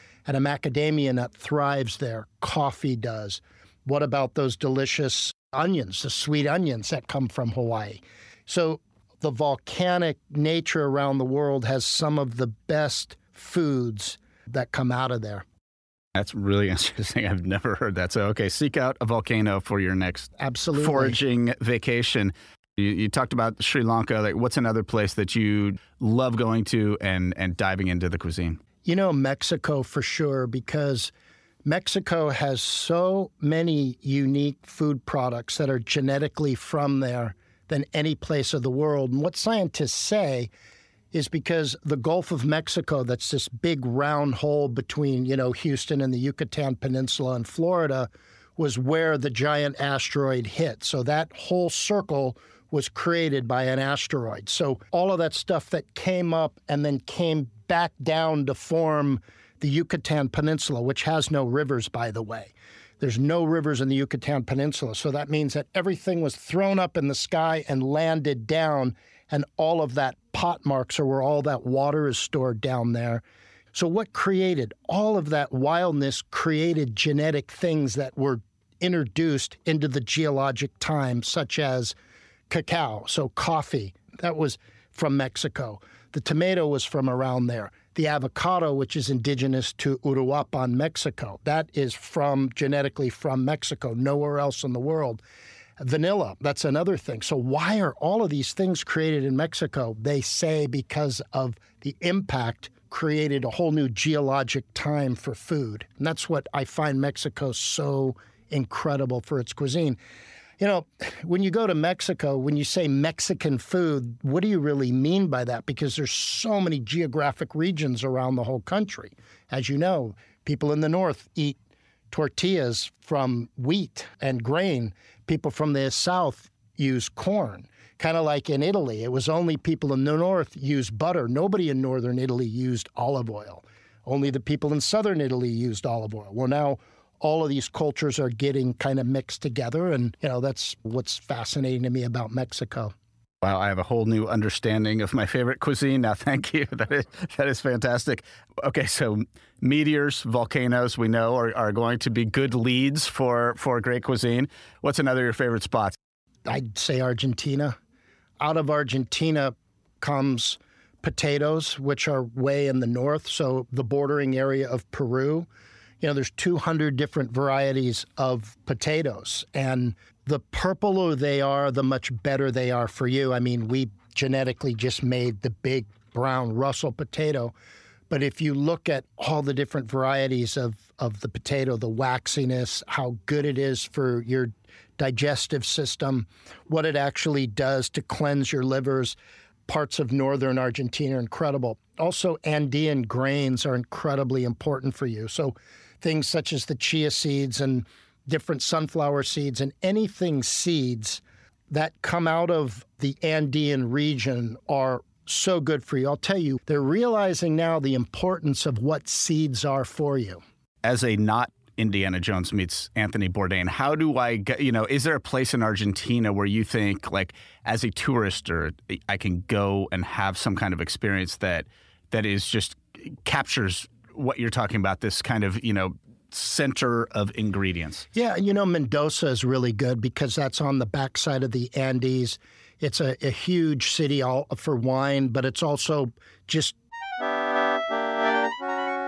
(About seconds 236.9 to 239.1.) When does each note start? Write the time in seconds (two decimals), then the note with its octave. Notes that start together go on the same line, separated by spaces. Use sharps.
236.93 A#5
237.02 G5
237.11 F#5
237.19 B3 D4 G4 E5
237.55 E5
237.90 A#3 D4 G4
238.24 D5
238.34 G5
238.43 A#5
238.51 B5
238.60 C#4 F#4
238.68 A#5
238.77 B5
238.86 C#6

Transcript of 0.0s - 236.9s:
And a macadamia nut thrives there. Coffee does. What about those delicious onions, the sweet onions that come from Hawaii? So the volcanic nature around the world has some of the best foods that come out of there. That's really interesting. I've never heard that. So, okay, seek out a volcano for your next absolutely foraging vacation. You, you, talked about Sri Lanka. Like, what's another place that you love going to and and diving into the cuisine? You know, Mexico for sure, because Mexico has so many unique food products that are genetically from there than any place of the world. And what scientists say is because the Gulf of Mexico, that's this big round hole between, you know, Houston and the Yucatan Peninsula and Florida, was where the giant asteroid hit. So that whole circle was created by an asteroid. So all of that stuff that came up and then came back down to form the Yucatan Peninsula, which has no rivers, by the way. There's no rivers in the Yucatan Peninsula. So that means that everything was thrown up in the sky and landed down, and all of that pot marks are where all that water is stored down there. So, what created all of that wildness created genetic things that were introduced into the geologic time, such as cacao, so coffee. That was from Mexico. The tomato was from around there. The avocado, which is indigenous to Uruapan, Mexico, that is from genetically from Mexico, nowhere else in the world. Vanilla, that's another thing. So, why are all of these things created in Mexico? They say because of the impact created a whole new geologic time for food. And that's what I find Mexico so incredible for its cuisine. You know, when you go to Mexico, when you say Mexican food, what do you really mean by that? Because there's so many geographic regions around the whole country. As you know, people in the north eat tortillas from wheat and grain. People from the south use corn. Kind of like in Italy, it was only people in the north used butter. Nobody in northern Italy used olive oil. Only the people in southern Italy used olive oil. Well, now all of these cultures are getting kind of mixed together, and you know that's what's fascinating to me about Mexico. Wow, I have a whole new understanding of my favorite cuisine now. Thank you. That is that is fantastic. Okay, so meteors, volcanoes, we know are, are going to be good leads for for great cuisine. What's another of your favorite spots? I'd say Argentina. Out of Argentina comes potatoes, which are way in the north, so the bordering area of Peru you know, there's 200 different varieties of potatoes, and the purpler they are, the much better they are for you. I mean, we genetically just made the big brown Russet potato, But if you look at all the different varieties of, of the potato, the waxiness, how good it is for your digestive system, what it actually does to cleanse your livers, parts of northern Argentina are incredible. Also, Andean grains are incredibly important for you. So, things such as the chia seeds and different sunflower seeds and anything seeds that come out of the Andean region are so good for you. I'll tell you, they're realizing now the importance of what seeds are for you. As a not Indiana Jones meets Anthony Bourdain, how do I get, you know, is there a place in Argentina where you think, like, as a tourist, or I can go and have some kind of experience that that is just captures what you're talking about, this kind of, you know, center of ingredients? Yeah, you know, Mendoza is really good because that's on the backside of the Andes. It's a, a huge city all for wine, but it's also just